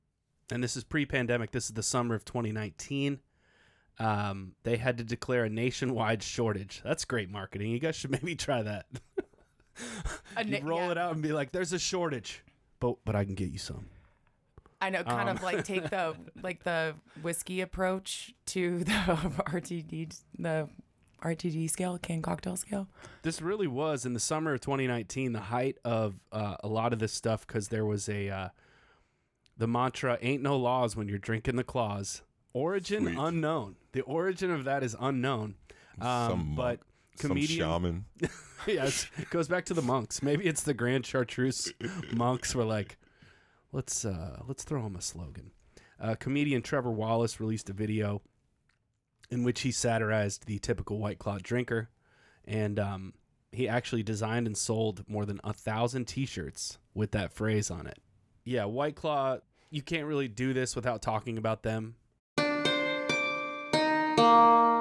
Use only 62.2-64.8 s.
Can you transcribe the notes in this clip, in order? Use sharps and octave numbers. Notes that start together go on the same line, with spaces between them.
D4
C5
D6
D#4
A#3